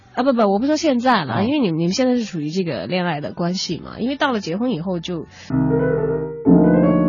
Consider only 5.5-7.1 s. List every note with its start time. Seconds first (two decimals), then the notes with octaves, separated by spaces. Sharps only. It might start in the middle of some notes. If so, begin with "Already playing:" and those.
Already playing: C2 C3 D#3
5.70 A#4
5.79 B4
5.90 A#4
5.98 A4
6.08 A#4
6.45 D2 D3 F3 A#3 D#4 A4
6.55 A#4
6.64 B4
6.73 C5
6.83 C#5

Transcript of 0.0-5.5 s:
啊不不，我不说现在了，啊因为你们你们现在是处于这个恋爱的关系嘛，因为到了结婚以后就，